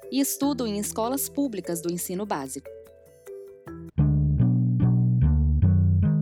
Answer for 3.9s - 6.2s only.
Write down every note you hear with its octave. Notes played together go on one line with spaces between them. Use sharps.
D2 D3 G#3 D4
B2 F#3 B3 D4
B2 F#3 D4
D2 D3 F3 A#3
F#2 D#3 F#3
D#3 G#3